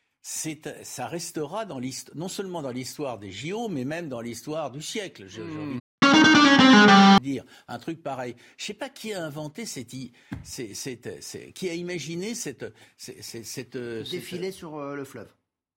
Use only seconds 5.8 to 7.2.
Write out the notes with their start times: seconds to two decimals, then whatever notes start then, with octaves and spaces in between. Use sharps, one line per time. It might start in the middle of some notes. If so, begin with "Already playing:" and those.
6.03 C#4
6.14 D#4
6.24 D#4
6.35 D4
6.45 C#4
6.60 C4
6.73 G#3
6.88 G3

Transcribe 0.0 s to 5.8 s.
ça restera dans non seulement dans l'histoire des JO, mais même dans l'histoire du siècle, j'ai envie de